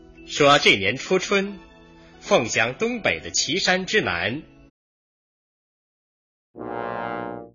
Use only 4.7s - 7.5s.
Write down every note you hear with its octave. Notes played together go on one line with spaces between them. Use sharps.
B1 A#2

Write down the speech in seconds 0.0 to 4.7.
说这年初春，凤翔东北的岐山之南，